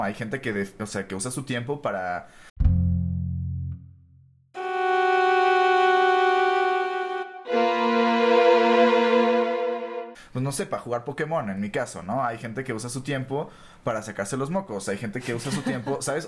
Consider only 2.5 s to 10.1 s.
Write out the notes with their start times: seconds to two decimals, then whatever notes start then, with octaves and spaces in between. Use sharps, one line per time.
2.60 F2 C3
4.61 F#4 G4
7.48 A#3 F4 B4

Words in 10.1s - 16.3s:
pues no sé, para jugar Pokémon, en mi caso, ¿no? Hay gente que usa su tiempo para sacarse los mocos, hay gente que usa su tiempo, ¿sabes?